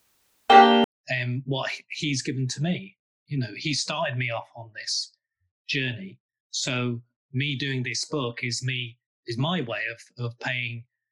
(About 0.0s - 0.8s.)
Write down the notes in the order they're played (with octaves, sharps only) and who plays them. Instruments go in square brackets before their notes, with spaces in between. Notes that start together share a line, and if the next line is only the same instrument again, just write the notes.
[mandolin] A#3 D4 G4 G5